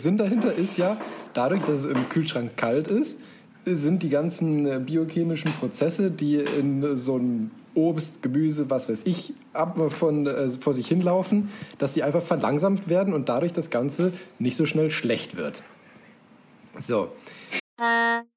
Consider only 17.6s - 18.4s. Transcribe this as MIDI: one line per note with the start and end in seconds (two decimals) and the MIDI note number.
17.81 18.14 58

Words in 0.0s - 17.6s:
Sinn dahinter ist ja, dadurch, dass es im Kühlschrank kalt ist, sind die ganzen äh, biochemischen Prozesse, die in so ein Obst, Gemüse, was weiß ich, ab von, äh, vor sich hinlaufen, dass die einfach verlangsamt werden und dadurch das Ganze nicht so schnell schlecht wird. So.